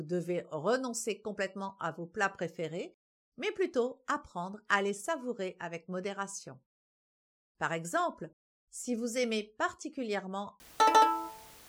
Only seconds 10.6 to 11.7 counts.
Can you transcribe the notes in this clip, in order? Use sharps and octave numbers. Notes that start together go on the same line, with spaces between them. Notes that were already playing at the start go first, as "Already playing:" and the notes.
A4
E4
A4
E4